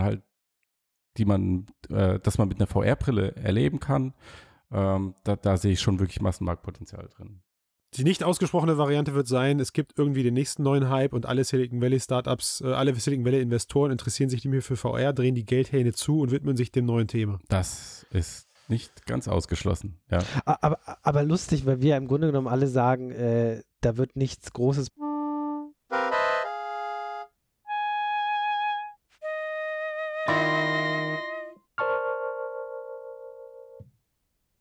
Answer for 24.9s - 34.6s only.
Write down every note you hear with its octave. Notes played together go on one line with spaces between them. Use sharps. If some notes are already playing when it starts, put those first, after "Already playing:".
D4
C4 G4 A#4 B4 F5
B4 C5 D#5 E5 A5 B5
G#4 F5
G#5
D#5
D#3 E4 F4 D5 C6 A#6
A#4 C5 D5 A5 C#6 F6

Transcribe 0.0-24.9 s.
halt, die man, äh, dass man mit einer VR-Brille erleben kann, ähm, da, da sehe ich schon wirklich Massenmarktpotenzial drin. Die nicht ausgesprochene Variante wird sein, es gibt irgendwie den nächsten neuen Hype und alle Silicon Valley Startups, äh, alle Silicon Valley Investoren interessieren sich nicht mehr für VR, drehen die Geldhähne zu und widmen sich dem neuen Thema. Das ist nicht ganz ausgeschlossen, ja. Aber, aber lustig, weil wir im Grunde genommen alle sagen, äh, da wird nichts Großes